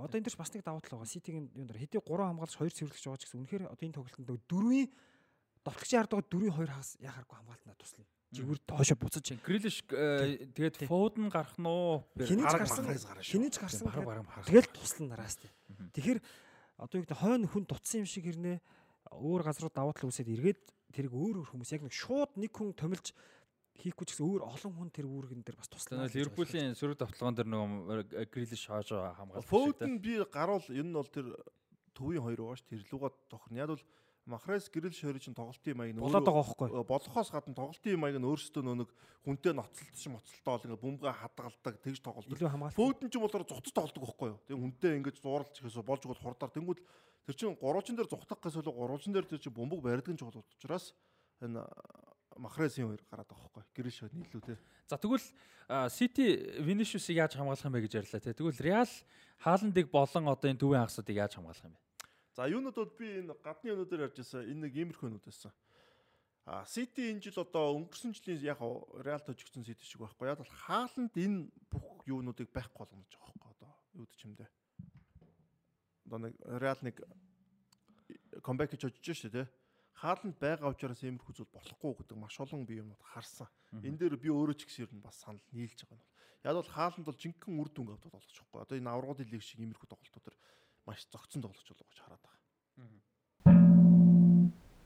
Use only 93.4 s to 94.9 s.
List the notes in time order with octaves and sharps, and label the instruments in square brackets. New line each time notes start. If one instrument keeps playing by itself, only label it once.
[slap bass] F3 A3 A#3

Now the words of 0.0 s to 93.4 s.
Одоо энэ дэрч бас нэг давуу тал байгаа. Ситигийн юм дээр хэдий 3 хамгаалж 2 цэвэрлэгч байгаа ч гэсэн үнэхээр одоо энэ тоглолтод дөрвийн довтлогчийн ард байгаа дөрвийн 2 хагас яхааргүй хамгаалтнаа туслана. Жигүүр доошо буцаж Грилиш тэгээд Фоуден гарах нь уу? хинийч гарсан хинийч гарсан тэгэл туслана Расти. Тэгэхээр одоо юу гэдэг хойно хүн дутсан юм шиг хэрнээ өөр газруу давуу тал үсээд эргээд тэрийг өөр өөр хүмүүс яг нэг шууд нэг хүн томилж хийхгүй ч гэсэн өөр олон хүн тэр үүргэн дээр бас туслана. Тэгээд Ливерпулийн сөрөг давталгаан дээр нөгөө Грилиш хааж хамгаалж Фоуден би гаруул энэ нь бол тэр төвийн хоёр шүү. Тэр лугаа тохирно. Яг бол Махрес гэрэл шори чинь тоглолтын маяг нь Болоод байгаа байхгүй. болохоос гадна тоглолтын маяг нь өөрөөсөө нөө нэг хүнтэй ноцолт шим моцолтоо ингээ бөмбөгөө хадгалдаг тэгж тоглолдог. Фөөдөн ч болохоор зүгтж тоглолдог байхгүй юу. Тэгээ хүнтэй ингээ зууралж ихээс болж гол хурдаар тэнгууд тэр чинь гурвалжин дээр зүгтах гэсэн л гурвалжин дээр тэр чинь бөмбөг барьдаг ч болоод учраас энэ Махресын хоёр гараад байгаа байхгүй. Гэрэл шорны илүү те. За тэгвэл Сити Винишиусыг яаж хамгаалах юм бэ гэж ярьлаа те. Тэгвэл Реал Хааландыг болон одоо энэ төвийн хагасуудыг яаж хамгаалах юм бэ? За юунууд бол би энэ гадны юунуудаар ярьж байсан энэ нэг иймэрхүү юунууд байсан. А Сити энэ жил одоо өнгөрсөн жилийн яг Реал тожигдсон Сити шиг байхгүй. Яг бол хааланд энэ бүх юунуудыг байхгүй болгоно гэж байгаа байхгүй одоо юу гэж юмдээ. Одоо нэг Реал нэг комбек хийж очиж шүү дээ. Хааланд байгаа учраас иймэрхүү зүйл болохгүй гэдэг маш олон би юмуд харсан. Энэ дээр би өөрөө ч гэсэн ер нь бас санал нийлж байгаа юм. Яг бол хааланд бол жинхэнэ үр дүн авдаг байгаа. Одоо энэ аврагууд лиг шиг иймэрхүү тоглолтууд төр маш зөгцөн тоглож болов гэж хараад байгаа.